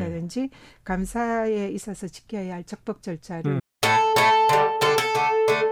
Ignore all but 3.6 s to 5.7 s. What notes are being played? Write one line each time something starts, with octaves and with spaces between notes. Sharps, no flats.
A2 A3 A4
A2 A3 A4
D3 G3
D3 G3 A4
A4
D3 A3
D3 A3